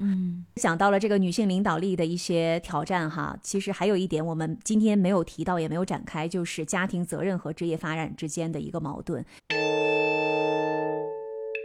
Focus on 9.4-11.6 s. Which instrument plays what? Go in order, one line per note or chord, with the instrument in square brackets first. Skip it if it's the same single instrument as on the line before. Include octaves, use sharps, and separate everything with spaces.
[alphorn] D#3 [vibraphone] A4 C#5 [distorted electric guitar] A5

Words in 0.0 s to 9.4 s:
嗯，讲到了这个女性领导力的一些挑战哈，其实还有一点我们今天没有提到，也没有展开，就是家庭责任和职业发展之间的一个矛盾。